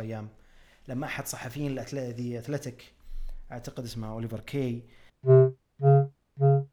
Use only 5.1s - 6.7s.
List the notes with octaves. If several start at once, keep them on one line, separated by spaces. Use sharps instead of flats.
C3
C#3
C#3